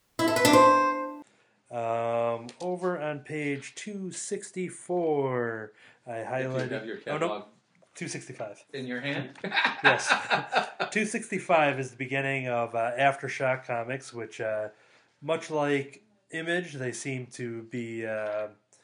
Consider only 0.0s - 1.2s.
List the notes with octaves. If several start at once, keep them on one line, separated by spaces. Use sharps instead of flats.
E4
A4
B4
D4
C5